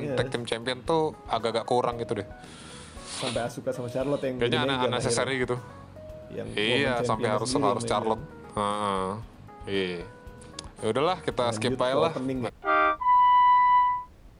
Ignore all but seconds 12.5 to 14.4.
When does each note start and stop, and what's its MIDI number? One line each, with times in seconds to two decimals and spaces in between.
12.65 12.90 63
12.65 12.90 67
12.65 12.90 77
12.65 12.90 86
13.02 14.00 83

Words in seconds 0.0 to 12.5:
iya. tag team champion tuh agak-agak kurang gitu deh Sampai Asuka sama Charlotte yang kayaknya gede-gede anak unnecessary gitu Yang Iya, sampai harus sendiri harus. Charlotte. Heeh. Iya. Ya udahlah, kita Lanjut skip aja lah. ya.